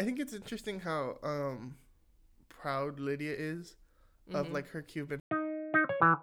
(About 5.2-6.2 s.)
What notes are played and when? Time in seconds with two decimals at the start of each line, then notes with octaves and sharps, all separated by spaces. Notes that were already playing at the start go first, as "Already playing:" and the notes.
5.31 D#4
5.74 D#4
5.89 C#5
6.02 E3